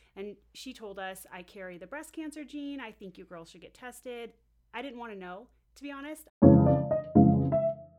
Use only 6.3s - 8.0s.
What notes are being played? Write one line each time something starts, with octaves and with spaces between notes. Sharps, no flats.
F2 C#3 E3 G#3 C#5
D5
D#5
F2 C#3 E3 G#3 F5
E5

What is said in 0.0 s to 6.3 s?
And she told us, I carry the breast cancer gene. I think you girls should get tested. I didn't want to know, to be honest.